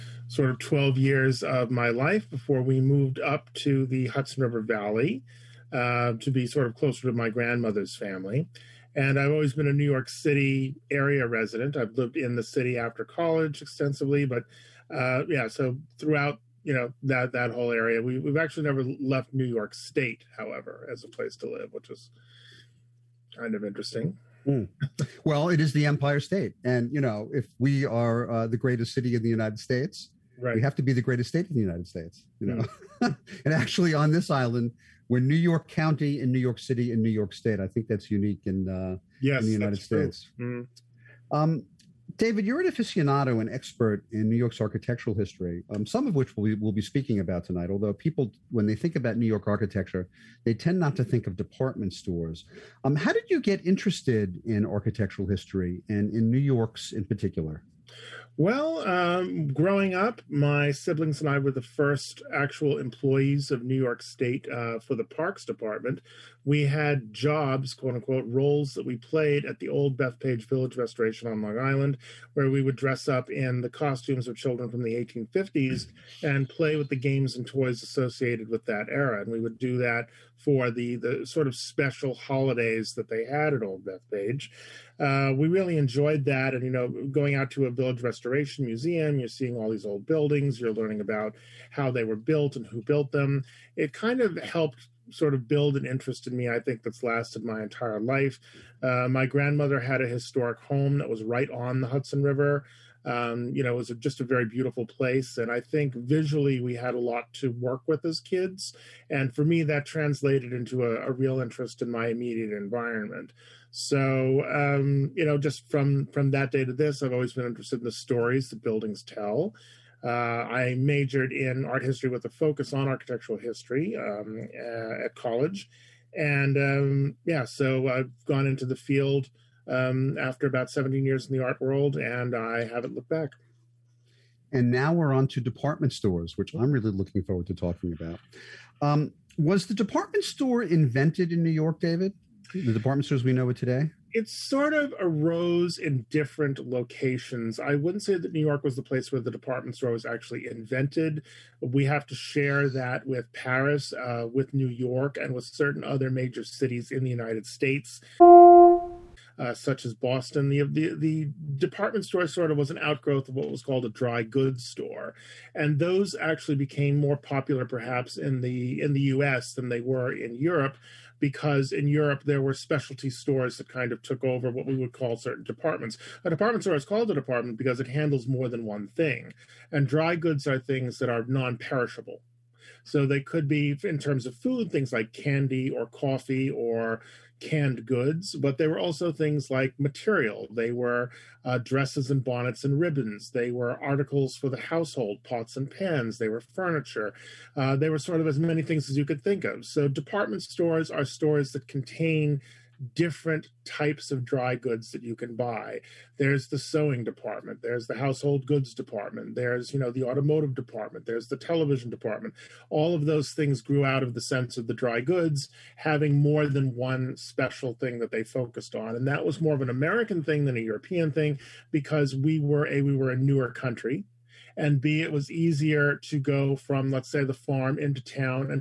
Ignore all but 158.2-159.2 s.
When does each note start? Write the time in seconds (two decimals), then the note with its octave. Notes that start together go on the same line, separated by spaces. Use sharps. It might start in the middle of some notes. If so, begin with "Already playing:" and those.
Already playing: F4